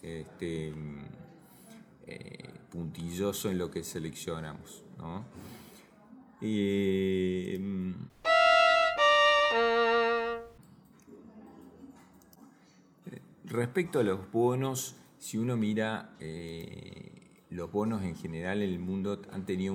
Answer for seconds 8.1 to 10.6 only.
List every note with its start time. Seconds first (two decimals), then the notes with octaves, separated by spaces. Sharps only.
8.25 E5 F5
8.98 D5 A#5
9.54 A#3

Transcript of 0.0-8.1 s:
este, eh, puntilloso en lo que seleccionamos. ¿no?